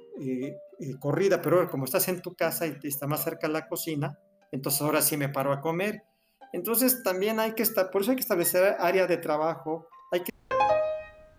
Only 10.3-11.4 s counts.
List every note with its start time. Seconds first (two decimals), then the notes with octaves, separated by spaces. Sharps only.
10.51 C5
10.60 G#5
10.69 D#5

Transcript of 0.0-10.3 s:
eh, eh, corrida, pero como estás en tu casa y está más cerca la cocina, entonces ahora sí me paro a comer. Entonces también hay que estar, por eso hay que establecer área de trabajo, hay que